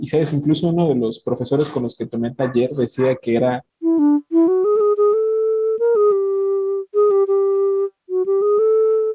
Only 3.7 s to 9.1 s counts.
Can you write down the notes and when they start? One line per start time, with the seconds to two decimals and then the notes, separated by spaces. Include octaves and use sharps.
3.83 E4
3.99 D4
4.32 E4
4.48 F#4
4.64 G#4
4.76 A4
4.81 G#4
4.97 G#4
5.13 A4
5.79 A#4
5.96 G#4
6.12 G4
6.94 G#4
7.11 G4
7.28 G4
8.10 F#4
8.26 G4
8.42 G#4
8.59 A4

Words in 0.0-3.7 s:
Y sabes, incluso uno de los profesores con los que tomé taller decía que era